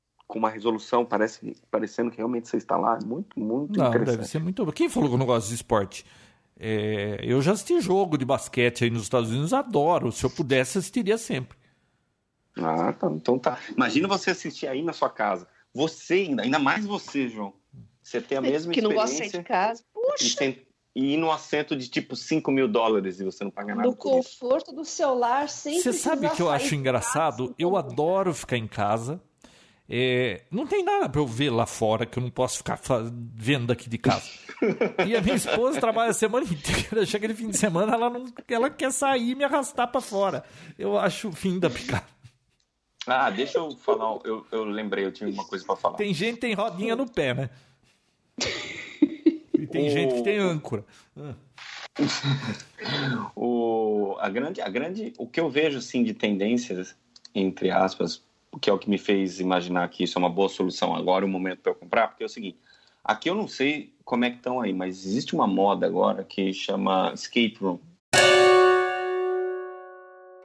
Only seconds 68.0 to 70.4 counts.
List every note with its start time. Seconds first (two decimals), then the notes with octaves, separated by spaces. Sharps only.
68.13 F#4 C#5 D5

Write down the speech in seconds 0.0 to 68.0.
com uma resolução, parece, parecendo que realmente você está lá. Muito, muito Não, interessante. deve ser muito. Quem falou que eu não gosto de esporte? É, eu já assisti jogo de basquete aí nos Estados Unidos, adoro. Se eu pudesse, assistiria sempre. Ah, tá, então tá. Imagina você assistir aí na sua casa. Você ainda, ainda mais você, João. Você tem a mesma que não gosta de sair experiência de casa. e, Puxa, e ir no assento de tipo 5 mil dólares e você não paga nada no conforto do celular, sem Você sabe que eu acho engraçado? casa, Eu adoro ficar em casa. É, não tem nada pra eu ver lá fora que eu não posso ficar vendo aqui de casa. e a minha esposa trabalha a semana inteira. Chega de fim de semana, ela, não, ela quer sair e me arrastar pra fora. Eu acho o fim da picada. Ah, deixa eu falar. Eu, eu lembrei, eu tinha uma coisa pra falar. Tem gente que tem rodinha no pé, né? E tem O- gente que tem âncora. O, a grande, a grande, o que eu vejo assim de tendências, entre aspas, que é o que me fez imaginar que isso é uma boa solução agora, o momento para eu comprar, porque é o seguinte: Aqui eu não sei como é que estão aí, mas existe uma moda agora que chama escape room.